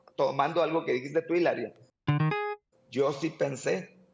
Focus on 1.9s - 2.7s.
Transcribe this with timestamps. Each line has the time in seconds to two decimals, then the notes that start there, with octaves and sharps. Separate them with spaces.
2.08 D3
2.20 D#3
2.31 G#4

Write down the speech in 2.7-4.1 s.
yo sí pensé